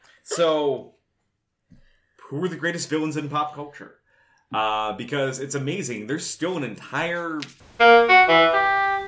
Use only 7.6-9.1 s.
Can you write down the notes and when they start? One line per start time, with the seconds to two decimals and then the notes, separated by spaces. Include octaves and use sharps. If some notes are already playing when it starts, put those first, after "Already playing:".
7.80 A#3
8.09 F#4
8.28 E3
8.54 G4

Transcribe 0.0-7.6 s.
so, who are the greatest villains in pop culture? Uh, because it's amazing. There's still an entire